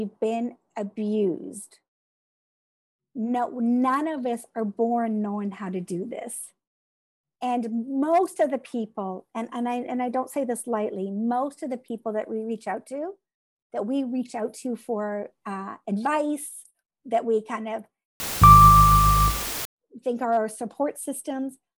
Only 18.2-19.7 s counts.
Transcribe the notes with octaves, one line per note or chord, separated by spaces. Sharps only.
G#1 D6